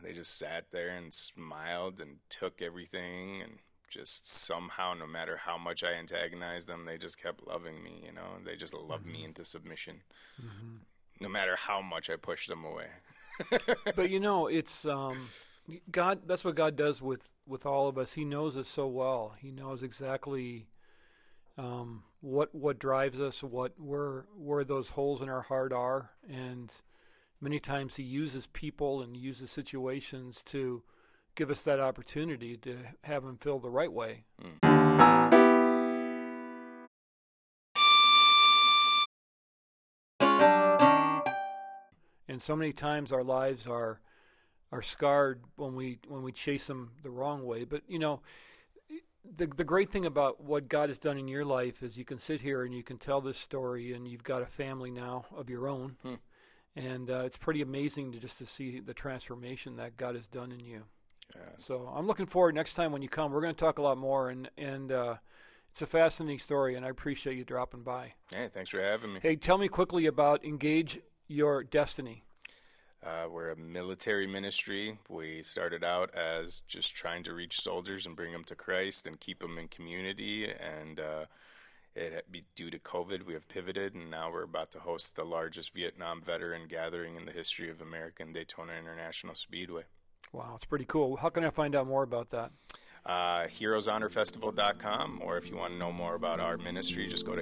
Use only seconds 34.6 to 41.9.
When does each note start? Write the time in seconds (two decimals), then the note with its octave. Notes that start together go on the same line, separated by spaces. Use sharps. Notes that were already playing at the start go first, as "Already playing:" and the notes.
34.63 D#2 D3
34.99 A1 B3 G#5 A#5 E6
35.32 B3 E4 G4
37.77 D6
40.20 G#3 C#4 F4 C#5
40.39 F#3 G3 D4
40.79 D#3 C#4 D4
41.26 G5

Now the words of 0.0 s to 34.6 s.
They just sat there and smiled and took everything, and just somehow, no matter how much I antagonized them, they just kept loving me. You know, they just loved me into submission, no matter how much I pushed them away. but you know, it's um, God. That's what God does with with all of us. He knows us so well. He knows exactly um, what what drives us, what where where those holes in our heart are, and many times He uses people and uses situations to give us that opportunity to have them feel the right way.